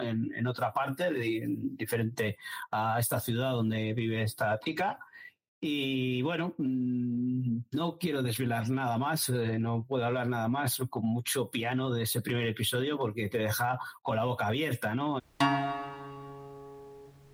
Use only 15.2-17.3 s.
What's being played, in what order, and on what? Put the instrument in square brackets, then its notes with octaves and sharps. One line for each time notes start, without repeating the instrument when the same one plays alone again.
[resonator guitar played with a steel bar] C#3 A#5